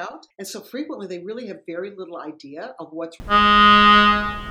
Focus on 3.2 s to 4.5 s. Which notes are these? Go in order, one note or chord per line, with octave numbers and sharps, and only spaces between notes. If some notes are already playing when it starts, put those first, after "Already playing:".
G#3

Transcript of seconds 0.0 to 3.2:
out. And so frequently they really have very little idea of what's